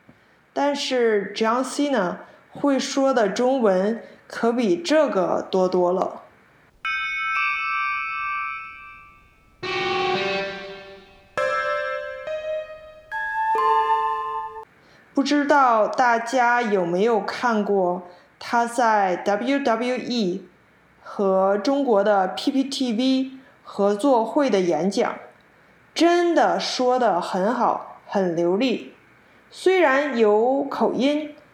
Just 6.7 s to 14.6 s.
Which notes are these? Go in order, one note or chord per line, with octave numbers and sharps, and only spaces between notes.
E6 G6 C#7 D#7
D6 D7 E7
F#4 G4
G3
C5 D5 E6 G#6
D#5
A5 G#6
A4 C6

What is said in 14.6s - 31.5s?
不知道大家有没有看过 他在 WWE 和中国的 PPTV 合作会的演讲？真的说的很好，很流利，虽然有口音。